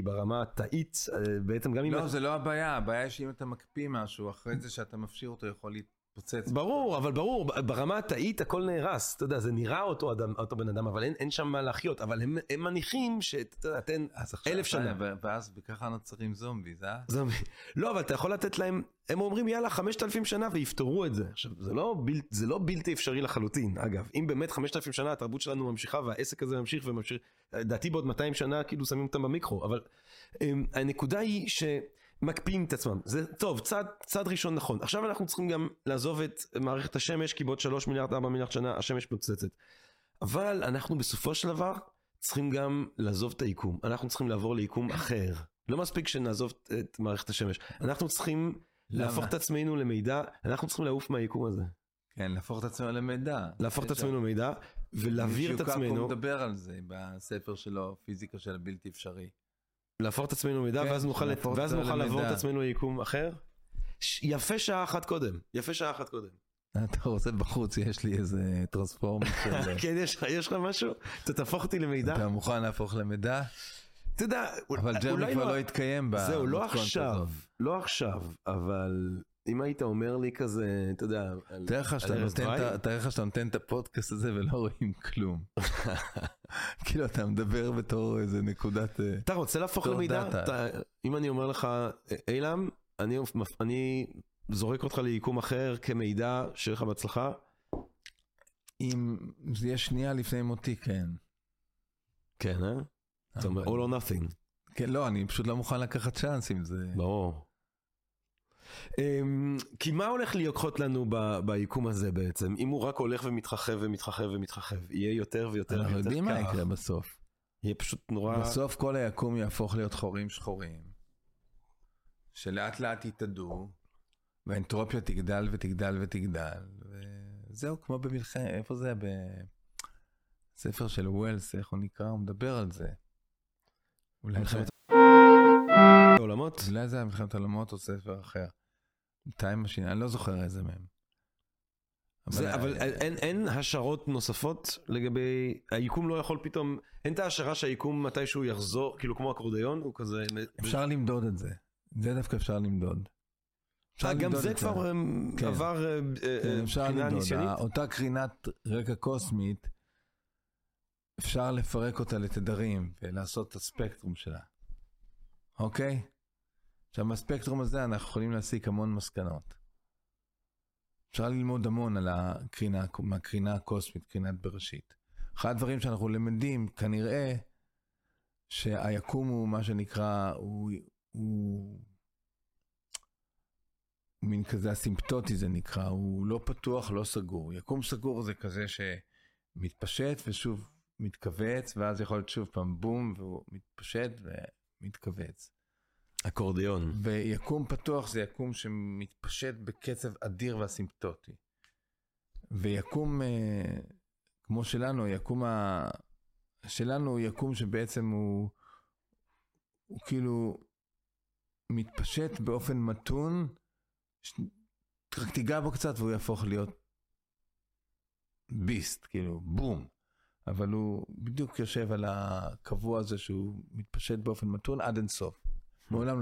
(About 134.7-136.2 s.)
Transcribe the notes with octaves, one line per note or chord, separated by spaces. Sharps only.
C4 A#4
G3 E5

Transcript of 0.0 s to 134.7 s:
ברמה התאית, אה, בעצם גם אם... לא, זה לא הבעיה, הבעיה היא שאם אתה מקפיא משהו, אחרי זה שאתה מפשיר אותו יכול להתפוצץ. ברור, אבל ברור, ברמה התאית הכל נהרס, אתה יודע, זה נראה אותו, אדם, אותו בן אדם, אבל אין, אין שם מה להחיות, אבל הם, הם מניחים שאתה יודע, תן אלף שנה. ו- ואז ככה נוצרים זומביז, אה? זה, לא, אבל אתה יכול לתת להם, הם אומרים יאללה, חמשת אלפים שנה ויפתרו את זה. עכשיו, זה לא, בל, זה לא בלתי אפשרי לחלוטין, אגב. אם באמת חמשת אלפים שנה התרבות שלנו ממשיכה והעסק הזה ממשיך וממשיך, לדעתי בעוד 200 שנה כאילו שמים אותם במיקרו, אבל um, הנקודה היא שמקפיאים את עצמם. זה טוב, צעד, צעד ראשון נכון. עכשיו אנחנו צריכים גם לעזוב את מערכת השמש, כי בעוד 3 מיליארד, 4 מיליארד שנה השמש מתפוצצת. אבל אנחנו בסופו של דבר צריכים גם לעזוב את היקום. אנחנו צריכים לעבור ליקום אחר. לא מספיק שנעזוב את מערכת השמש. אנחנו צריכים למה? להפוך את עצמנו למידע, אנחנו צריכים לעוף מהיקום הזה. כן, להפוך את עצמנו למידע. להפוך את עצמנו למידע ולהעביר את מישהו עצמנו, קאקו מדבר על זה בספר שלו, פיזיקה של הבלתי אפשרי. להפוך את עצמנו למידע, כן, ואז נוכל להפוך ואז נוכל לעבור את. עצמנו ליקום אחר. ש- יפה שעה אחת קודם, יפה שעה אחת קודם. אתה רוצה בחוץ, יש לי איזה טרנספורמר של... כן, יש יש לך משהו? אתה תהפוך אותי למידע? אתה מוכן להפוך למידע? אתה יודע, אבל ג'רמי אולי כבר לא התקיים במתכונת זהו, לא הזאת. עכשיו, לא עכשיו, אבל אם היית אומר לי כזה, אתה יודע, תאר לך שאתה נותן את הפודקאסט הזה ולא רואים כלום. כאילו אתה מדבר בתור איזה נקודת... אה, אתה רוצה להפוך למידע? אם אני אומר לך, אילם, אני- זורק אותך ליקום אחר כמידע, שיהיה לך בהצלחה. אם זה יהיה שנייה לפני מותי, כן. כן, אה? אתה אומר, all or nothing. כן, לא, אני פשוט לא מוכן לקחת צ'אנס עם זה. ברור. אמ, כי מה הולך לקחות לנו ביקום הזה בעצם? אם הוא רק הולך ומתרחב ומתרחב ומתרחב, יהיה יותר ויותר אנחנו ויותר יודעים מה. יקרה בסוף. יהיה פשוט נורא... בסוף כל היקום יהפוך להיות חורים שחורים, שלאט לאט יתאדו, והאנטרופיה תגדל ותגדל ותגדל, וזהו, כמו במלחמת, איפה זה? בספר של ווילס, איך הוא נקרא? הוא מדבר על זה. מלחמת